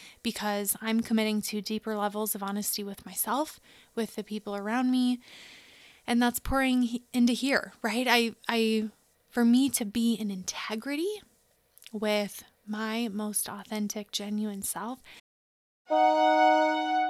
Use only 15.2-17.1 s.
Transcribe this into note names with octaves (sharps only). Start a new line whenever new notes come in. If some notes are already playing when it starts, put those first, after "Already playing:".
D#4 F#5